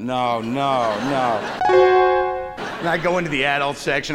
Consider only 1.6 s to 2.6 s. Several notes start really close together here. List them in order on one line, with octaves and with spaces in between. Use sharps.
F#5 G#5 F#4 C5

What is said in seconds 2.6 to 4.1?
And I go into the adult section.